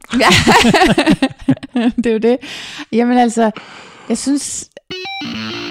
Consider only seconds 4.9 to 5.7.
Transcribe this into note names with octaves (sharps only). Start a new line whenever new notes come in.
F#4
G5
A#3 D4
A2
D4 F4